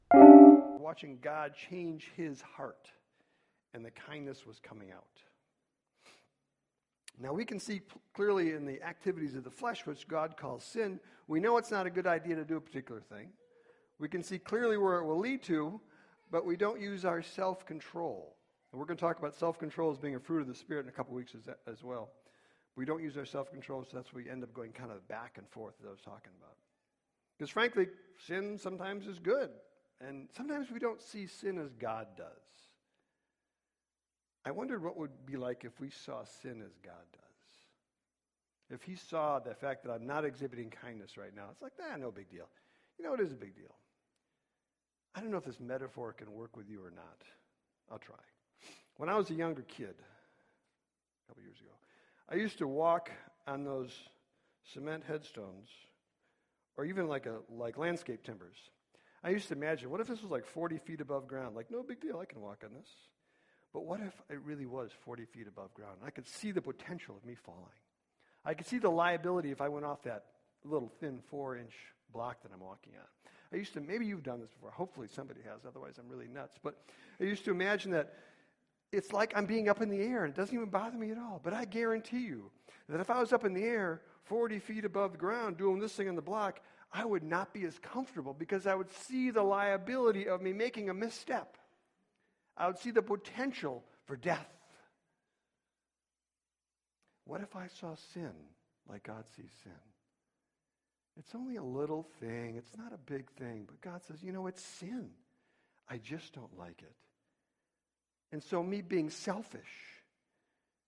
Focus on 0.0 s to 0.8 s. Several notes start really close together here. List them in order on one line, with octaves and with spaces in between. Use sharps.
F5 C#4 G4 E5 D4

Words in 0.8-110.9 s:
watching God change his heart, and the kindness was coming out. Now, we can see clearly in the activities of the flesh, which God calls sin, we know it's not a good idea to do a particular thing. We can see clearly where it will lead to, but we don't use our self control. And we're going to talk about self control as being a fruit of the Spirit in a couple weeks as, as well. We don't use our self control, so that's where we end up going kind of back and forth, as I was talking about. Because frankly, sin sometimes is good, and sometimes we don't see sin as God does. I wondered what would be like if we saw sin as God does. If he saw the fact that I'm not exhibiting kindness right now, it's like, nah, no big deal. You know, it is a big deal. I don't know if this metaphor can work with you or not. I'll try. When I was a younger kid, a couple years ago, I used to walk on those cement headstones, or even like a like landscape timbers. I used to imagine, what if this was like 40 feet above ground? Like, no big deal, I can walk on this. But what if it really was 40 feet above ground? I could see the potential of me falling. I could see the liability if I went off that little thin four inch block that I'm walking on. I used to, maybe you've done this before. Hopefully somebody has, otherwise I'm really nuts. But I used to imagine that it's like I'm being up in the air and it doesn't even bother me at all. But I guarantee you that if I was up in the air 40 feet above the ground doing this thing on the block, I would not be as comfortable because I would see the liability of me making a misstep. I would see the potential for death. What if I saw sin like God sees sin? It's only a little thing, it's not a big thing, but God says, you know, it's sin. I just don't like it. And so, me being selfish